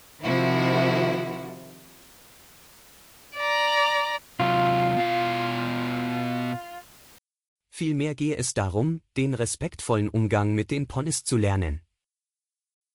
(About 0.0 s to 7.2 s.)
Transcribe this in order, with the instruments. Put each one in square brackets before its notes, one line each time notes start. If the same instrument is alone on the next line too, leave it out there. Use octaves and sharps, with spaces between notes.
[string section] C3 D#3 F3 E4 F#4
[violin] D5 A#5
[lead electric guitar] C3 F#3 [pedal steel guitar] F4
[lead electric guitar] B2 F5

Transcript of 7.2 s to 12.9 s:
Vielmehr gehe es darum, den respektvollen Umgang mit den Ponys zu lernen.